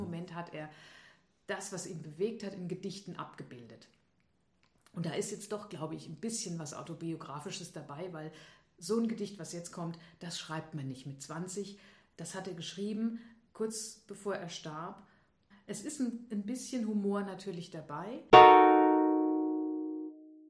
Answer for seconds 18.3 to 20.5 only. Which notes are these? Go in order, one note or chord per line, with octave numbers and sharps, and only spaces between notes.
D#4 F#4 A4 A#4